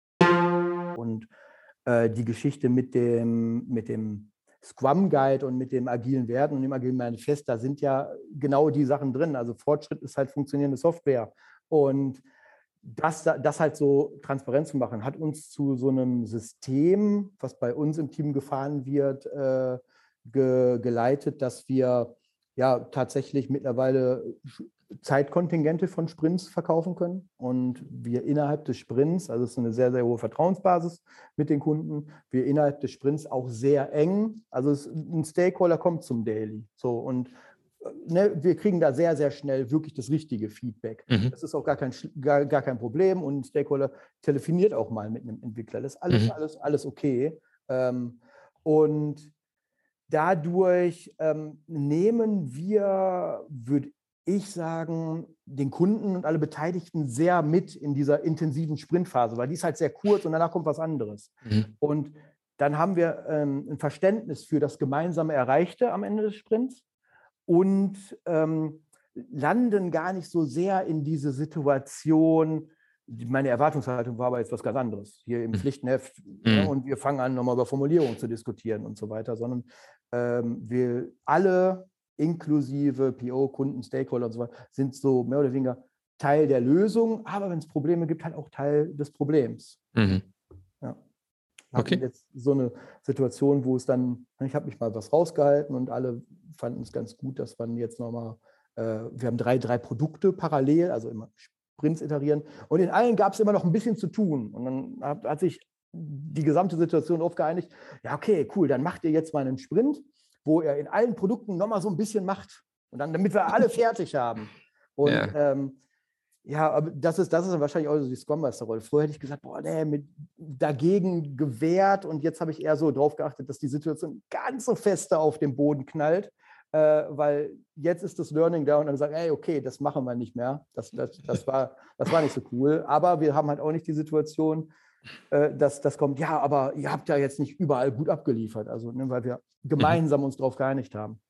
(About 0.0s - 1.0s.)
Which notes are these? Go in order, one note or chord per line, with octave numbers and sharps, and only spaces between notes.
F3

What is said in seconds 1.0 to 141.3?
Und äh, die Geschichte mit dem, mit dem Scrum Guide und mit dem agilen Werten und dem agilen Manifest, da sind ja genau die Sachen drin. Also Fortschritt ist halt funktionierende Software. Und das, das halt so transparent zu machen, hat uns zu so einem System, was bei uns im Team gefahren wird, äh, ge, geleitet, dass wir ja tatsächlich mittlerweile Zeitkontingente von Sprints verkaufen können. Und wir innerhalb des Sprints, also es ist eine sehr, sehr hohe Vertrauensbasis mit den Kunden, wir innerhalb des Sprints auch sehr eng, also es, ein Stakeholder kommt zum Daily, so und ne, wir kriegen da sehr, sehr schnell wirklich das richtige Feedback. Mhm. Das ist auch gar kein, gar, gar kein Problem und ein Stakeholder telefoniert auch mal mit einem Entwickler. Das ist alles, mhm. alles, alles okay. Ähm, und dadurch ähm, nehmen wir, würde ich sagen, den Kunden und alle Beteiligten sehr mit in dieser intensiven Sprintphase, weil die ist halt sehr kurz und danach kommt was anderes. Mhm. Und dann haben wir ähm, ein Verständnis für das gemeinsame Erreichte am Ende des Sprints und ähm, landen gar nicht so sehr in diese Situation. Meine Erwartungshaltung war aber jetzt was ganz anderes. Hier im mhm. Pflichtenheft mhm. ja, und wir fangen an, nochmal über Formulierungen zu diskutieren und so weiter, sondern ähm, wir alle, inklusive PO, Kunden, Stakeholder und so weiter, sind so mehr oder weniger Teil der Lösung, aber wenn es Probleme gibt, halt auch Teil des Problems. Mhm. Okay. Jetzt so eine Situation, wo es dann, ich habe mich mal was rausgehalten und alle fanden es ganz gut, dass man jetzt nochmal, äh, wir haben drei, drei Produkte parallel, also immer Sprints iterieren. Und in allen gab es immer noch ein bisschen zu tun. Und dann hat, hat sich die gesamte Situation darauf geeinigt, ja, okay, cool, dann macht ihr jetzt mal einen Sprint, wo ihr in allen Produkten nochmal so ein bisschen macht. Und dann, damit wir alle fertig haben. Und ja. Ähm, ja, aber das ist, das ist wahrscheinlich auch so die Scrum Master Rolle. Früher hätte ich gesagt, boah, nee, mit dagegen gewehrt und jetzt habe ich eher so drauf geachtet, dass die Situation ganz so feste auf dem Boden knallt, äh, weil jetzt ist das Learning da und dann sagen, ey, okay, das machen wir nicht mehr. Das, das, das, war, das war nicht so cool. Aber wir haben halt auch nicht die Situation, äh, dass das kommt, ja, aber ihr habt ja jetzt nicht überall gut abgeliefert, also ne, weil wir gemeinsam mhm. uns darauf geeinigt haben.